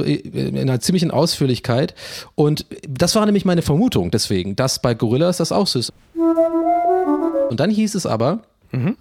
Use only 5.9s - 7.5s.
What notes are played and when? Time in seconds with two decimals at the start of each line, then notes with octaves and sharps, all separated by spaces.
6.16 E4
6.36 E5
6.52 E4
6.64 F5
6.87 F#4
7.06 D4
7.20 E4
7.33 C#5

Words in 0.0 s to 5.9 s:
äh, in einer ziemlichen Ausführlichkeit. Und das war nämlich meine Vermutung deswegen, dass bei Gorillas das auch so ist.